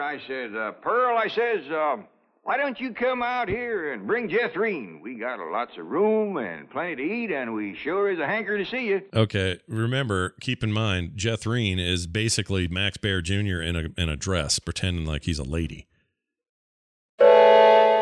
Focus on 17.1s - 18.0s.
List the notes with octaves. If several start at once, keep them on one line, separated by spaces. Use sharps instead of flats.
A3 G#4 B4 C#5 D5